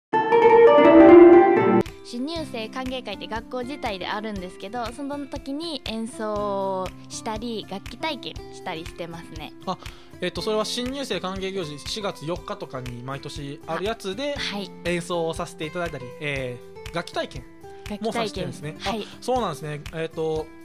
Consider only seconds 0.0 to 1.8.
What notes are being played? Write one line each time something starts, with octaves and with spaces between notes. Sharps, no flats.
A4
A#4
A4
A#4
D5
D4
E4
G4
F4
G4
A#2 G3 A4